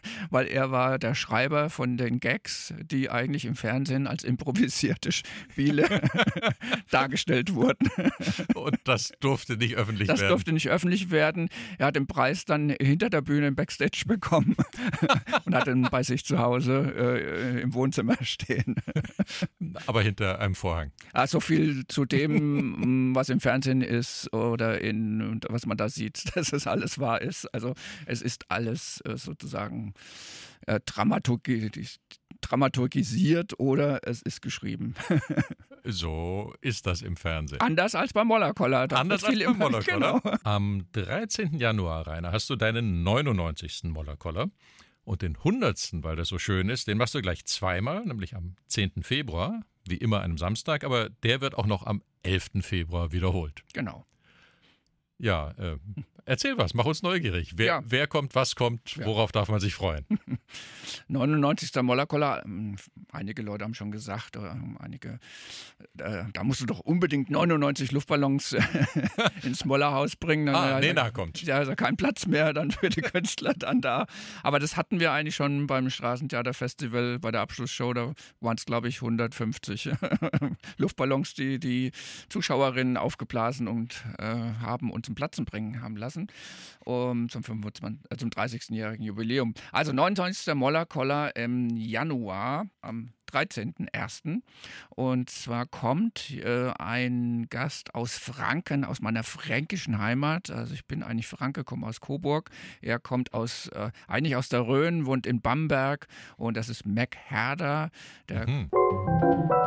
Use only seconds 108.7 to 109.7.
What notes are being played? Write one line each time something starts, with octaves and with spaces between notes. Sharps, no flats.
F#4 G#4 B4 C#5 C6
G2
C2 F#2 E3 C5 G5
C#4 E4 F4 B4 F5 G5
D3 E3
B4 C#5 D5 F#5 B5 E6